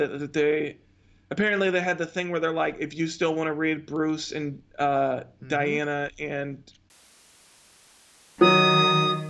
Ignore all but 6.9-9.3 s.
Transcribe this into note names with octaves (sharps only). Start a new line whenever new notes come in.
D#3 F#3 D#6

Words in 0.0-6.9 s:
that, that they apparently they had the thing where they're like, if you still want to read Bruce and uh, Diana and